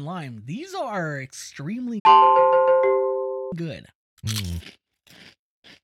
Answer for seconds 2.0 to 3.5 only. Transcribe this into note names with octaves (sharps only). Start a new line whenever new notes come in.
G4 A5 C6
C5
C5
C5
C5
G4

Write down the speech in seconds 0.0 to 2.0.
lime, these are extremely